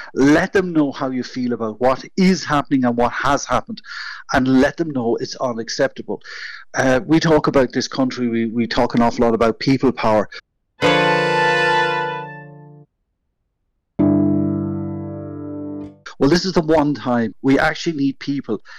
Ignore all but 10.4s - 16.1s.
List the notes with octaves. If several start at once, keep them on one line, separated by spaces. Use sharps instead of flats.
D3 F3 F4 A#4 B4 C#5 A5
G2 D3 E4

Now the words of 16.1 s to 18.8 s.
Well, this is the one time we actually need people